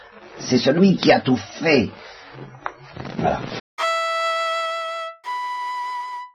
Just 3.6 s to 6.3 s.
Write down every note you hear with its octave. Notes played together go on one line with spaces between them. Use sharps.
E5
B5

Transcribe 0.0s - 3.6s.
c'est celui qui a tout fait. Voilà.